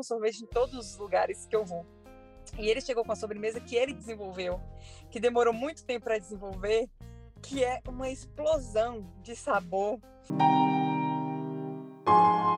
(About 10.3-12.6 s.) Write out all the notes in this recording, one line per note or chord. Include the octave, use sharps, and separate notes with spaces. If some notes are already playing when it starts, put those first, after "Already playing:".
Already playing: C3 D#3 G3
G5 A#5
G#2 F3 G#3 G#5 C6